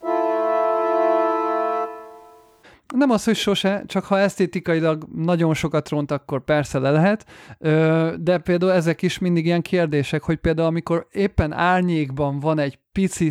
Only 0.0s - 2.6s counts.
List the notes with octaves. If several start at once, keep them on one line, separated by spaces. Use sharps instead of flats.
A3 E4 F4 E5